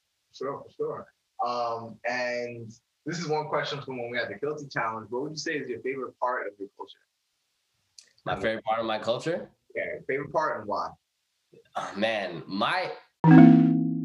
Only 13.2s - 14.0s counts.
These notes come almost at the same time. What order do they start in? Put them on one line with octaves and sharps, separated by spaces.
E3 D#4 C4 E4 A#3